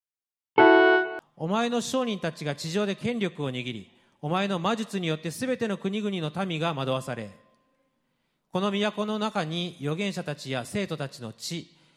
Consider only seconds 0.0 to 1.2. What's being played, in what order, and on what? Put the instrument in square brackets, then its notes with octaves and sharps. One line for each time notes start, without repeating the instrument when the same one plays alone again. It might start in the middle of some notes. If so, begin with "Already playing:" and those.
[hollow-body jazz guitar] E4 A4 [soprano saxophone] F#4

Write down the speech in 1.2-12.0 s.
お前の商人たちが地上で権力を握り、お前の魔術によってすべての国々の民が惑わされ、この都の中に預言者たちや生徒たちの血、